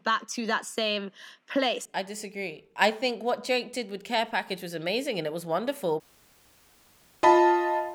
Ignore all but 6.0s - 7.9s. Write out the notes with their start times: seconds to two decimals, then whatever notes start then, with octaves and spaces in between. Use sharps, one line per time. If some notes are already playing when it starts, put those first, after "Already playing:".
7.23 F4 D#5 A5 B5